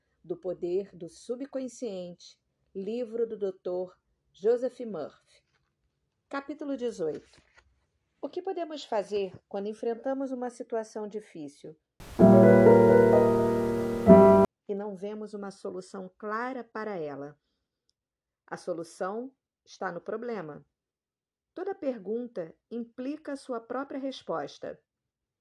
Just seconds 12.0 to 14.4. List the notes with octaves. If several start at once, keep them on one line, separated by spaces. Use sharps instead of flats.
A#2 G3 E5
C#5
B4
A#4
B4
D#5
G2 G3 E5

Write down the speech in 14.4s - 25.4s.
e não vemos uma solução clara para ela? A solução está no problema. Toda pergunta implica sua própria resposta.